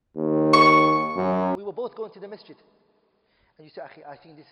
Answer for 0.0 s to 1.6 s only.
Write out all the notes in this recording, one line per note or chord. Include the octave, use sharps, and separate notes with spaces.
D#2
C#6
F#2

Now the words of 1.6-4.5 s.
we were both going to the masjid. And you say, Akhi, I think this